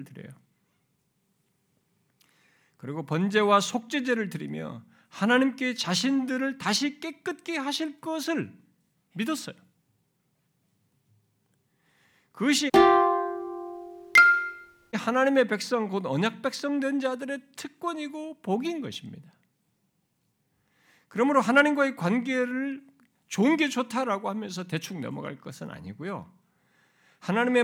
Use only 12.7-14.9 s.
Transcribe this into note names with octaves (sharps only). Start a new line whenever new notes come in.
F4 G4
F6 C7